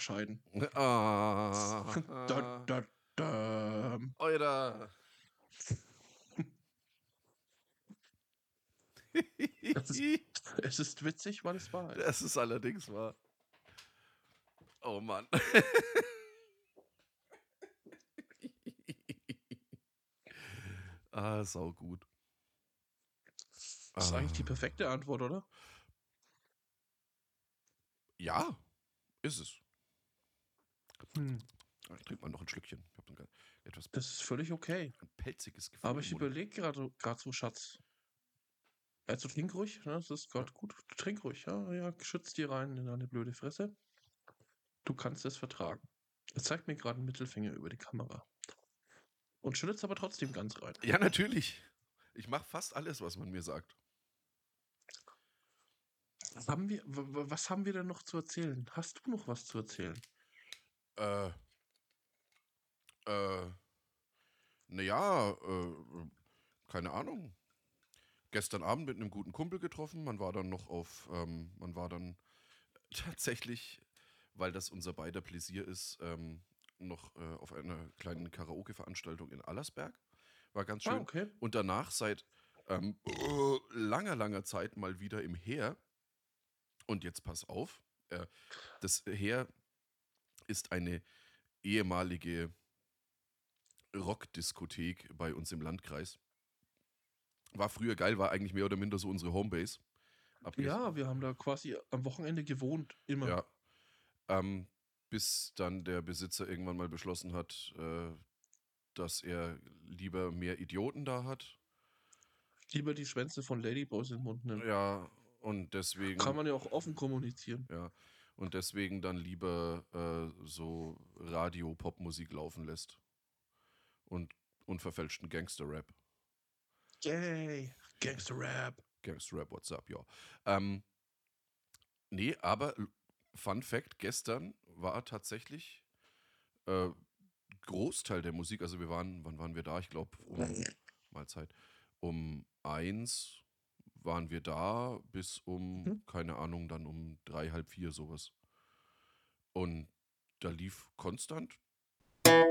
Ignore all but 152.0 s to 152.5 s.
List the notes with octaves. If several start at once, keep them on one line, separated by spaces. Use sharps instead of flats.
E3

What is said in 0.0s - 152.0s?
Scheiden. Ah, Da, da, da. Euer. Das ist- Es ist witzig, weil es wahr ist. Das ist allerdings wahr. Oh Mann. ah, sau gut. Das ist eigentlich die Ah. perfekte Antwort, oder? Ja, ist es. Hm. Ich trinke mal noch ein Schlückchen. Ich habe ein etwas Das ist völlig okay. ein pelziges Gefühl. Aber ich überlege gerade gerade so, Schatz. Also trink ruhig, ne? das ist gerade gut. Trink ruhig, ja, ja, schütz dir rein in deine blöde Fresse. Du kannst es vertragen. Er zeigt mir gerade einen Mittelfinger über die Kamera. Und schüttet aber trotzdem ganz rein. Ja, natürlich. Ich mache fast alles, was man mir sagt. Was haben wir, was haben wir denn noch zu erzählen? Hast du noch was zu erzählen? Äh, Äh, naja, äh, keine Ahnung. Gestern Abend mit einem guten Kumpel getroffen. Man war dann noch auf, ähm, man war dann tatsächlich, weil das unser beider Pläsier ist, ähm, noch äh, auf einer kleinen Karaoke-Veranstaltung in Allersberg. War ganz schön. Ah, okay. Und danach seit ähm, langer, langer Zeit mal wieder im Heer. Und jetzt pass auf, äh, das Heer ist eine ehemalige Rockdiskothek bei uns im Landkreis. War früher geil, war eigentlich mehr oder minder so unsere Homebase. Ja, wir haben da quasi am Wochenende gewohnt, immer. Ja. Ähm, bis dann der Besitzer irgendwann mal beschlossen hat, äh, dass er lieber mehr Idioten da hat. Lieber die Schwänze von Ladyboys in den Mund nehmen. Ja, und deswegen. Kann man ja auch offen kommunizieren. Ja. Und deswegen dann lieber äh, so Radio-Pop-Musik laufen lässt. Und unverfälschten Gangster-Rap. Yay, Gangster-Rap. Gangster-Rap, what's up, ja. Ähm, nee, aber Fun Fact: gestern war tatsächlich äh, Großteil der Musik, also wir waren, wann waren wir da? Ich glaube, um Mahlzeit. Um eins waren wir da bis um, Mhm. keine Ahnung, dann um drei, halb vier sowas. Und da lief konstant